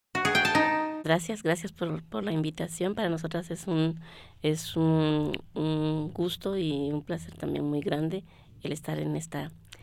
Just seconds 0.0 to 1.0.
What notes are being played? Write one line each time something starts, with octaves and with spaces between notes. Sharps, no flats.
F#4
G#4
G5
A5
D#4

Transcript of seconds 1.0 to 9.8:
gracias, gracias por, por la invitación. Para nosotras es un, es un, un gusto y un placer también muy grande el estar en esta,